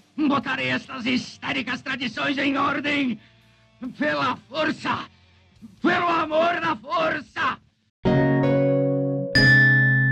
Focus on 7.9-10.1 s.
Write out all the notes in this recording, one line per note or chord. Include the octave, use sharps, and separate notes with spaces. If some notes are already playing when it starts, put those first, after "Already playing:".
C#3 F#3 A#3 F#4 D#5
B4 C#5
C3 G#3 D4 A6